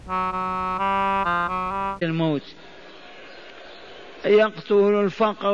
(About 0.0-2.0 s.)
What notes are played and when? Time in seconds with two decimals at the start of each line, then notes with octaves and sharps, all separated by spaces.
0.09 F#3
0.32 F#3
0.78 G3
1.25 F3
1.48 F#3
1.71 G3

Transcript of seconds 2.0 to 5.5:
الموت. يقتل الفقر